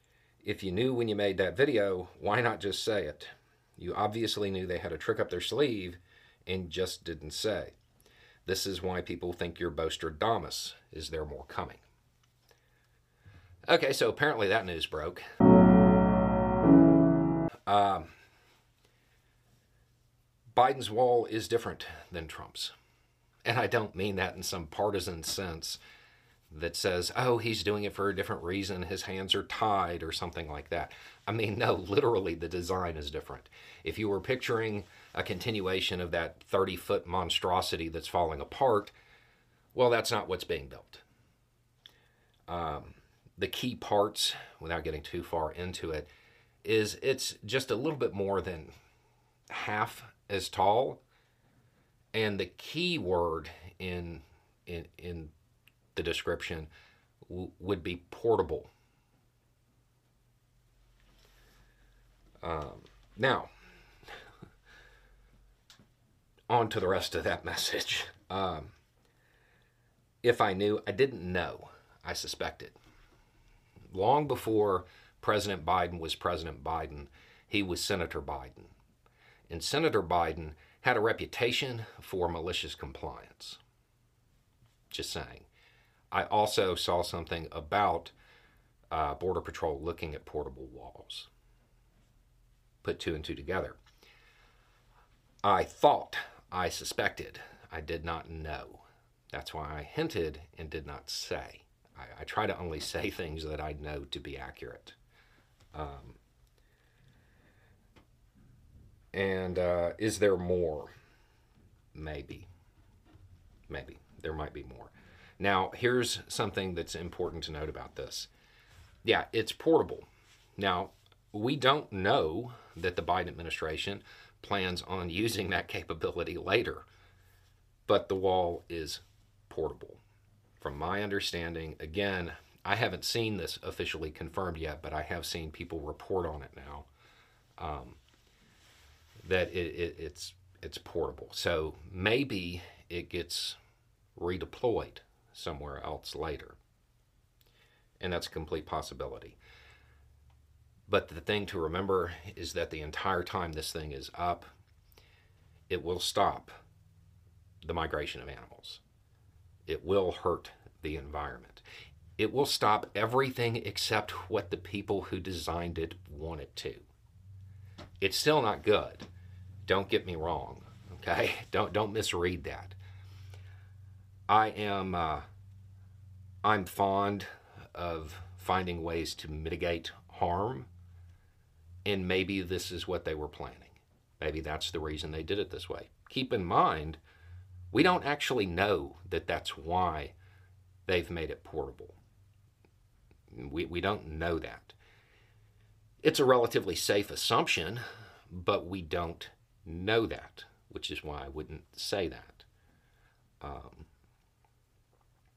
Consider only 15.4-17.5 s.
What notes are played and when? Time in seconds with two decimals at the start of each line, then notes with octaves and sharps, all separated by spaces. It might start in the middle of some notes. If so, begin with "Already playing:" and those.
Already playing: B1 A2 F#3 C#4
16.63 C#3 E3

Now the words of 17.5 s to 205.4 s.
Um, Biden's wall is different than Trump's. And I don't mean that in some partisan sense that says, oh, he's doing it for a different reason, his hands are tied, or something like that. I mean, no, literally, the design is different. If you were picturing a continuation of that 30 foot monstrosity that's falling apart, well, that's not what's being built. Um, the key parts, without getting too far into it, is it's just a little bit more than half as tall. And the key word in in in the description w- would be portable. Um, now, on to the rest of that message. Um, if I knew, I didn't know. I suspected. Long before President Biden was President Biden, he was Senator Biden. And Senator Biden had a reputation for malicious compliance. Just saying. I also saw something about uh, Border Patrol looking at portable walls. Put two and two together. I thought, I suspected, I did not know. That's why I hinted and did not say. I, I try to only say things that I know to be accurate. Um, and uh, is there more? Maybe. Maybe. There might be more. Now, here's something that's important to note about this. Yeah, it's portable. Now, we don't know that the Biden administration plans on using that capability later, but the wall is portable. From my understanding, again, I haven't seen this officially confirmed yet, but I have seen people report on it now. Um, that it, it, it's it's portable, so maybe it gets redeployed somewhere else later, and that's a complete possibility. But the thing to remember is that the entire time this thing is up, it will stop the migration of animals it will hurt the environment. It will stop everything except what the people who designed it want it to. It's still not good. Don't get me wrong. Okay? Don't don't misread that. I am uh, I'm fond of finding ways to mitigate harm, and maybe this is what they were planning. Maybe that's the reason they did it this way. Keep in mind, we don't actually know that that's why they've made it portable. We, we don't know that. It's a relatively safe assumption, but we don't know that, which is why I wouldn't say that. Um,